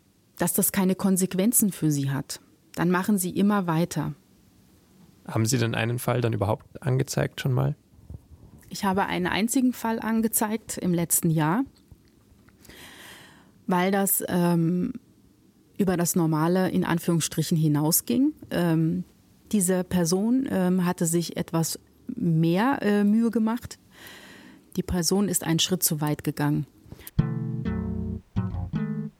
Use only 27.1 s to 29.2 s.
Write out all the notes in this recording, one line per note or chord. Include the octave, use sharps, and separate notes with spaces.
B2 D3 E3 A3
A#1 F2 F#3 A3
G2 A#2 F#3
A1 F2
D#3 G#3 A3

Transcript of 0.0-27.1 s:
dass das keine Konsequenzen für sie hat, dann machen sie immer weiter. Haben Sie denn einen Fall dann überhaupt angezeigt schon mal? Ich habe einen einzigen Fall angezeigt im letzten Jahr weil das ähm, über das Normale in Anführungsstrichen hinausging. Ähm, diese Person ähm, hatte sich etwas mehr äh, Mühe gemacht. Die Person ist einen Schritt zu weit gegangen.